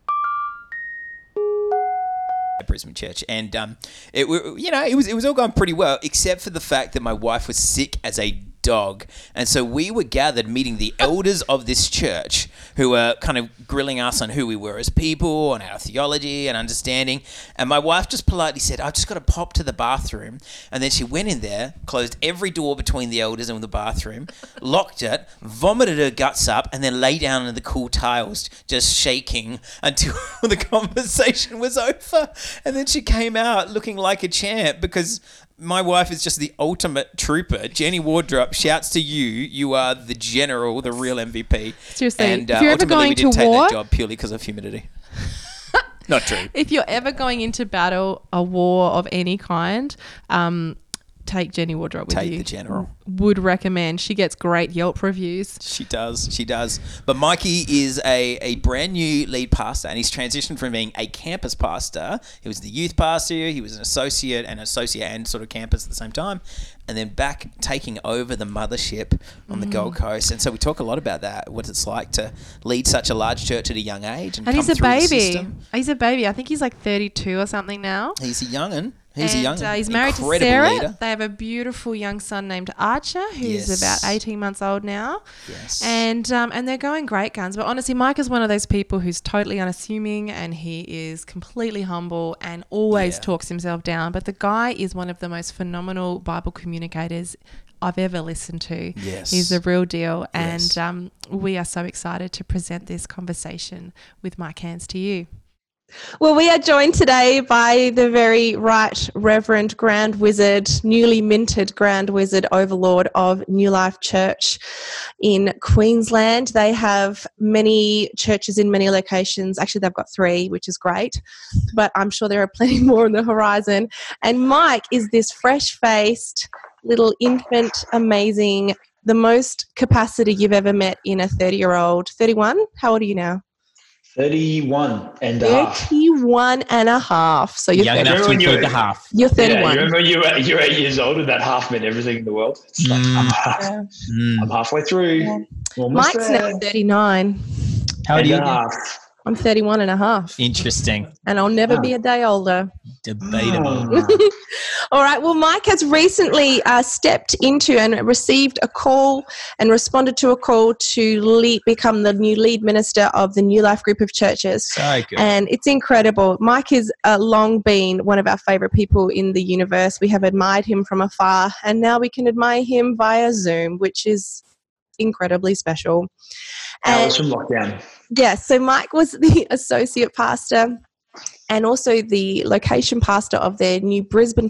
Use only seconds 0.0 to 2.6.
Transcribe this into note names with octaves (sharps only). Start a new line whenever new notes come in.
D6
F6
A#6
G#4
F#5
F#5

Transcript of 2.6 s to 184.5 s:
a Brisbane church, and um, it you know it was it was all going pretty well, except for the fact that my wife was sick as a dog, and so we were gathered meeting the elders of this church who were kind of grilling us on who we were as people, on our theology and understanding. And my wife just politely said, "I've just got to pop to the bathroom," and then she went in there, closed every door between the elders and the bathroom, locked it, vomited her guts up, and then lay down in the cool tiles, just shaking until the conversation was over. And then she came out looking like a champ because my wife is just the ultimate trooper. Jenny Wardrop shouts to you, you are the general, the real MVP. Seriously, and uh, if you're ever going we didn't to take war- that job purely because of humidity. Not true. if you're ever going into battle, a war of any kind, um, take Jenny Wardrop with you. Take you. the general. Would recommend. She gets great Yelp reviews. She does. She does. But Mikey is a, a brand new lead pastor, and he's transitioned from being a campus pastor. He was the youth pastor. He was an associate and associate and sort of campus at the same time, and then back taking over the mothership on the Mm. Gold Coast. And so we talk a lot about that. What it's like to lead such a large church at a young age, and, And he's a baby. He's a baby. I think he's like 32 or something now. He's a young'un. He's and, a young. Uh, he's married to Sarah. Leader. They have a beautiful young son named Archer, who's Yes. about 18 months old now. Yes. And um, and they're going great guns. But honestly, Mike is one of those people who's totally unassuming and he is completely humble and always Yeah. talks himself down. But the guy is one of the most phenomenal Bible communicators I've ever listened to. Yes. He's the real deal. Yes. And um, we are so excited to present this conversation with Mike Hands to you. Well, we are joined today by the very right Reverend Grand Wizard, newly minted Grand Wizard Overlord of New Life Church in Queensland. They have many churches in many locations. Actually, they've got three, which is great, but I'm sure there are plenty more on the horizon. And Mike is this fresh faced little infant, amazing, the most capacity you've ever met in a 30 year old. 31? How old are you now? 31 and a half. 31 and a half. So you're, Young 30, enough to Remember you include were- the half. you're Yeah, you remember you were, you were eight years old and that half meant everything in the world? It's like, Mm. I'm, half, Mm. I'm halfway through. Yeah. Mike's there. now 39. How old are And you? a again? half. I'm 31 and a half, Interesting. and I'll never be a day older. Debatable. All right. Well, Mike has recently uh, stepped into and received a call and responded to a call to lead, become the new lead minister of the New Life Group of Churches. So good. And it's incredible. Mike has uh, long been one of our favorite people in the universe. We have admired him from afar, and now we can admire him via Zoom, which is incredibly special. And Hours from lockdown. Yes, so Mike was the associate pastor and also the location pastor of their new Brisbane